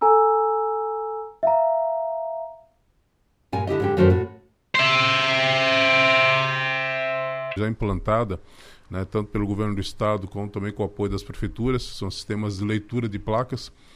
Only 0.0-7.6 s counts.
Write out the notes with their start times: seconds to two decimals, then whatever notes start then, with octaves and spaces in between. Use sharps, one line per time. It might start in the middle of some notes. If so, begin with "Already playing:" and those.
0.01 A4 G#5 A#5 E6
1.43 E5 F5 A#5
3.52 G2 A#2 G#5
3.67 D3 E4 G4 D#5
3.80 G#2 D3 G4
3.97 F#2 D#3 A3 F#4 A#4 C5
4.10 A2 F#4
4.75 C5 E5